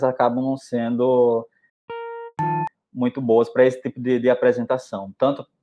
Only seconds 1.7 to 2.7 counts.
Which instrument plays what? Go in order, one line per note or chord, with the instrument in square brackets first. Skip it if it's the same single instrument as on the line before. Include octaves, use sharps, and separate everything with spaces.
[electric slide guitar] A#4
[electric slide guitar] D#3 F3 F4 [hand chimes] A5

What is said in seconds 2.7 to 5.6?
muito boas para esse tipo de, de, apresentação, tanto